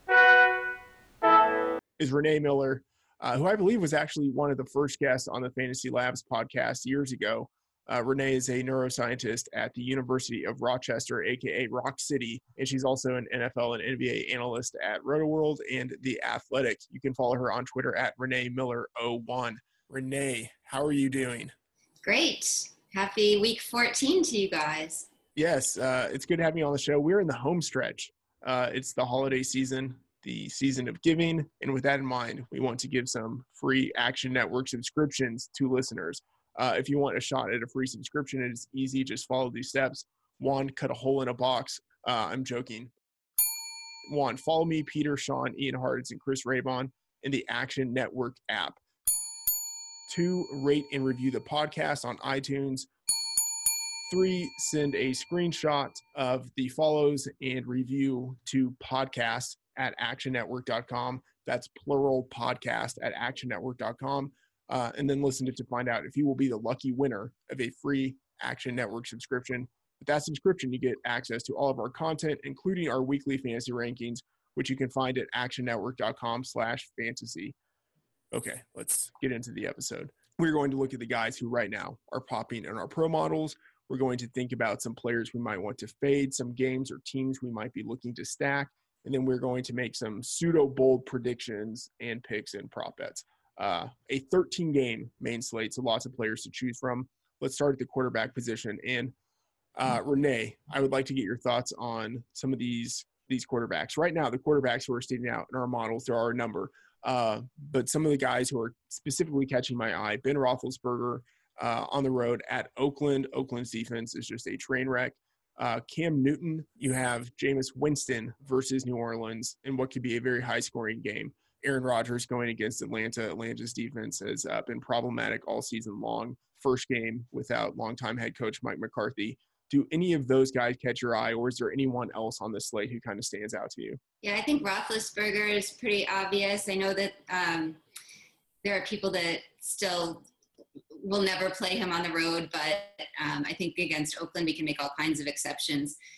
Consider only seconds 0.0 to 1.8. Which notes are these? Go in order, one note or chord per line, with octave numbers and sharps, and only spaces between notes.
F#4 B4
A2 E3 B3 E4 A4